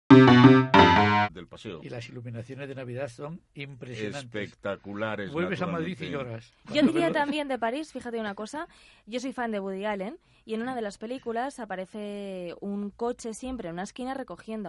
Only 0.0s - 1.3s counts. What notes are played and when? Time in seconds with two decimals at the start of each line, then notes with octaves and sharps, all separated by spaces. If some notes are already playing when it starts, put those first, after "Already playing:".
0.10 C3
0.27 B2
0.44 C3
0.74 G2
0.79 F2
0.96 G#2